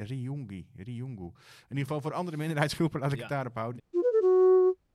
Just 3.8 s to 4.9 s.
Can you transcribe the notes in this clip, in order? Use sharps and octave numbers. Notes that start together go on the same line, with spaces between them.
F4
B4
A4
F#4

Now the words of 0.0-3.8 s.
In ieder geval voor andere minderheidsgroepen, laat ik Ja, het daarop houden.